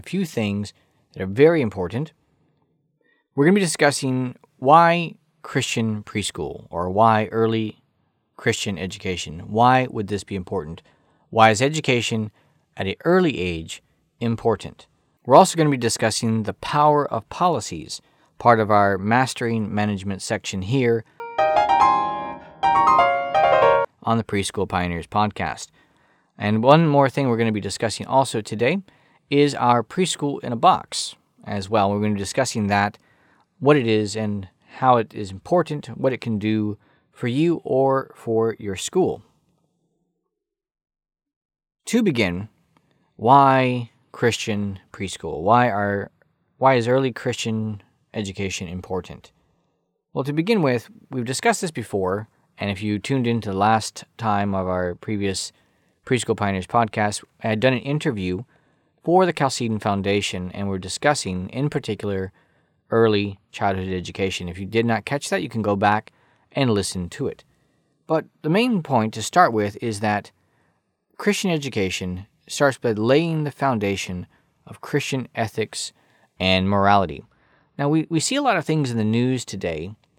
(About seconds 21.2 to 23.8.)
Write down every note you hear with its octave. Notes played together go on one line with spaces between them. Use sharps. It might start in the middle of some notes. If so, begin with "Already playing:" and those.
Already playing: A#4
D#5 G5
F5 G#5
G5 A#5
G#5 C6
G5 A#5
A#5 C#6
C6 D#6
C#5 F5
D#5 G5
C#5 F5
C5 D#5
A#4 C#5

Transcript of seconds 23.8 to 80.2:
on the Preschool Pioneers podcast. And one more thing we're going to be discussing also today is our preschool in a box as well. We're going to be discussing that, what it is, and how it is important, what it can do for you or for your school. To begin, why Christian preschool? Why are why is early Christian education important? Well, to begin with, we've discussed this before, and if you tuned into the last time of our previous Preschool Pioneers podcast, I had done an interview for the Chalcedon Foundation, and we're discussing, in particular, early childhood education. If you did not catch that, you can go back and listen to it. But the main point to start with is that Christian education starts by laying the foundation of Christian ethics and morality. Now, we, we see a lot of things in the news today,